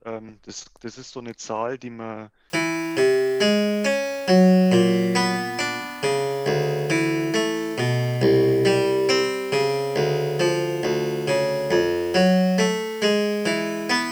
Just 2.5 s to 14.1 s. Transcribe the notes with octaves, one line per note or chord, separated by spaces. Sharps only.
E3
C3
G#3
C#4
F#3
A#2
B3
D4
C#3
D2
E3
A3
B2
C2
G3
C4
C#3
D2
F3
D2
C#3
F2
F#3
A3
G#3
E3
B3